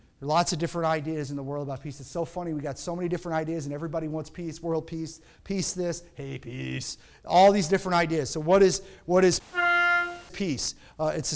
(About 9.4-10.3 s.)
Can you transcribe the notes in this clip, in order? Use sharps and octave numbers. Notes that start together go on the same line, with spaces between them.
F4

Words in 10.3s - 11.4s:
peace? Uh, it's a